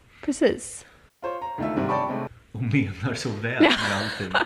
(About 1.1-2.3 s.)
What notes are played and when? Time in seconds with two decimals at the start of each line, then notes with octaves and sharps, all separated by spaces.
1.22 F4 C5 C#5
1.42 A#5
1.58 D2 D#3 A3 F4 E5
1.76 G#2 C3 D#3 G3 D4
1.89 C#5 D5 G5 A5 B5 C#6
2.08 C3 G#3 A3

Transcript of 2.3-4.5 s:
Och menar så väl med allting.